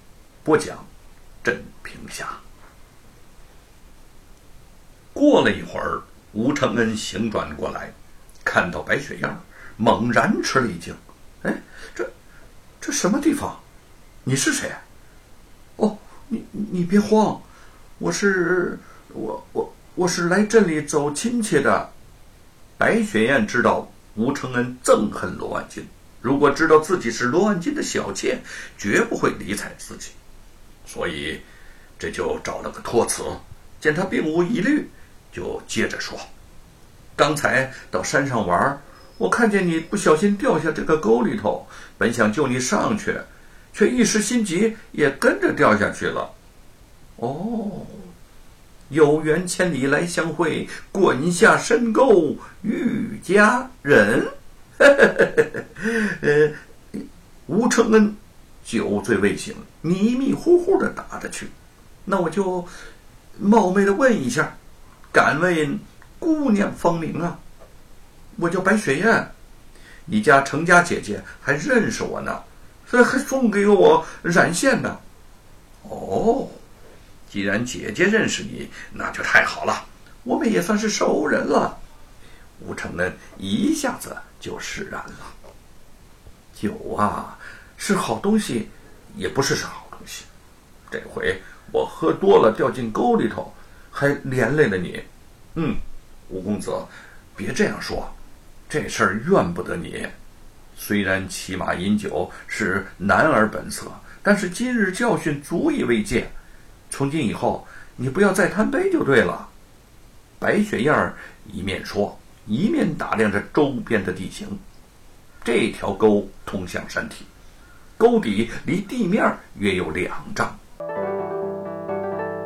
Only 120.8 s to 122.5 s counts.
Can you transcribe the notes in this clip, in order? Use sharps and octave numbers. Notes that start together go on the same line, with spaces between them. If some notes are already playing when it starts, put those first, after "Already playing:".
Already playing: E3 D5
A4
G2 B4
F#4 G4
E3 F#4
G4
G2
E3
G2 F#4
G4
E3
A4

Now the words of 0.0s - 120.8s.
播讲镇平侠。过了一会儿，吴承恩醒转过来，看到白雪燕，猛然吃了一惊：“哎，这这什么地方？你是谁？”“哦，你你别慌，我是我我我是来镇里走亲戚的。”白雪燕知道吴承恩憎恨罗万金，如果知道自己是罗万金的小妾，绝不会理睬自己，所以这就找了个托词。见他并无疑虑，就接着说：“刚才到山上玩，我看见你不小心掉下这个沟里头，本想救你上去，却一时心急，也跟着掉下去了。”哦。有缘千里来相会，滚下深沟遇佳人。呃，吴承恩酒醉未醒，迷迷糊糊的答着去。那我就冒昧的问一下，敢问姑娘芳名啊？我叫白雪燕。你家程家姐姐还认识我呢，这还送给我染线呢。哦。既然姐姐认识你，那就太好了，我们也算是熟人了。吴承恩一下子就释然了。酒啊，是好东西，也不是是好东西。这回我喝多了，掉进沟里头，还连累了你。嗯，吴公子，别这样说，这事儿怨不得你。虽然骑马饮酒是男儿本色，但是今日教训足以为戒。从今以后，你不要再贪杯就对了。白雪燕儿一面说，一面打量着周边的地形。这条沟通向山体，沟底离地面约有两丈，